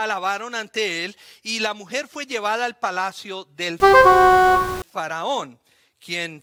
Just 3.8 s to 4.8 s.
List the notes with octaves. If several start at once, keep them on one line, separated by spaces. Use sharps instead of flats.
G4
C5
F#4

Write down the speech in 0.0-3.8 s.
alabaron ante él. Y la mujer fue llevada al palacio del